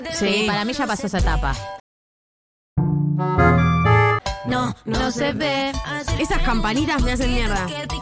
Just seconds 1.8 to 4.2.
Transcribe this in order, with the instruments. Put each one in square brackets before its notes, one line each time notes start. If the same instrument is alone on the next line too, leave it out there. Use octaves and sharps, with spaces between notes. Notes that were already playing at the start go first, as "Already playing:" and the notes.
[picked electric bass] D3 F3
[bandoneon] F#3
[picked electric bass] E2 B2 [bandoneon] C#4 F4 G#4
[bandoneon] D6
[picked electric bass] A2 [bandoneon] G#4 A4 D5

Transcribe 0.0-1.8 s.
Sí, Sí. para mí ya pasó esa etapa.